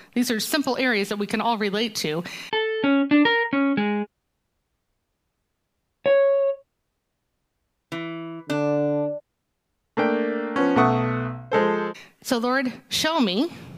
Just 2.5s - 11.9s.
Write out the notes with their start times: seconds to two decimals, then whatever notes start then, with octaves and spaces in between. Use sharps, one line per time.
2.53 A4
2.84 C#4
3.11 D4
3.25 A#4
3.53 C#4
3.77 G#3
6.06 C#5
7.92 E3
8.50 D3 D4
9.97 A3 A#3 D4 G5
10.56 F3 B3 C#4
10.76 B1 A3 E5 F#5 C#6 D#6
11.52 F3 G#3 A4 C5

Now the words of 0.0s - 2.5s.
These are simple areas that we can all relate to.